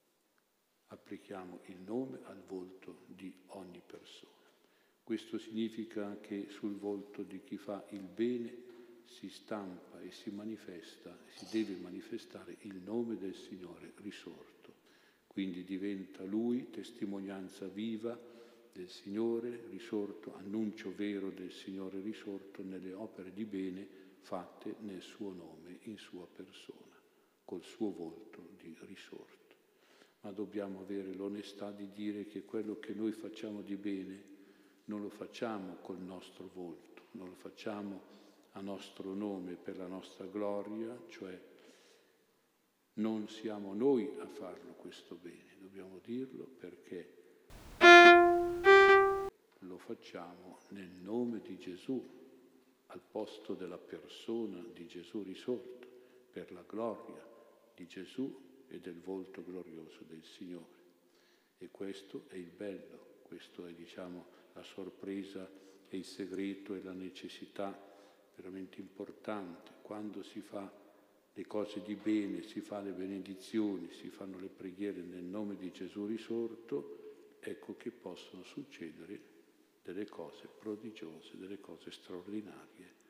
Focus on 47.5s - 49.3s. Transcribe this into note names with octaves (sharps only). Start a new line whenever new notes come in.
F4
G4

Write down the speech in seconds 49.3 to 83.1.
lo facciamo nel nome di Gesù, al posto della persona di Gesù risorto, per la gloria di Gesù e del volto glorioso del Signore. E questo è il bello, questo è diciamo la sorpresa e il segreto e la necessità veramente importante. Quando si fa le cose di bene, si fa le benedizioni, si fanno le preghiere nel nome di Gesù risorto, ecco che possono succedere delle cose prodigiose, delle cose straordinarie,